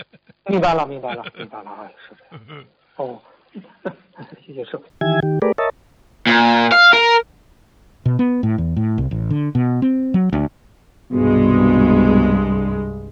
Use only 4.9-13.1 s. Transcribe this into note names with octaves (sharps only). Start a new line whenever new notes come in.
D#3 E3 G4 E5 G#5 G#6
D#3 G4
A3 G4 G#4 A#4 B4 D5
A#4 C#5 D#5 E5 A5
A#2
F5
A#4
B2
B3
A2
E2
A2
C2
A1
D3
B2
C4
F#3
D2
C2 G2 B2 G#3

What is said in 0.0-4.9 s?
明白了，明白了，明白了，啊， 是这样。哦，谢谢师傅。